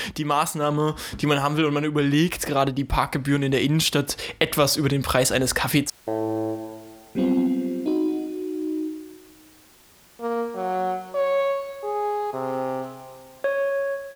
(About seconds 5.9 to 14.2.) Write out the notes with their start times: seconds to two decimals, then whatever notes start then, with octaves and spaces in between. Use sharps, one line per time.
6.07 A2
7.15 F#3 G3 B3 C4 F4
7.86 D#4 F#4
10.20 A#3
10.55 F#3
11.15 C#5
11.84 G#4
12.33 C3
13.44 C#5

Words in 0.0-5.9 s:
die Maßnahme, die man haben will. Und man überlegt gerade die Parkgebühren in der Innenstadt etwas über den Preis eines Kaffees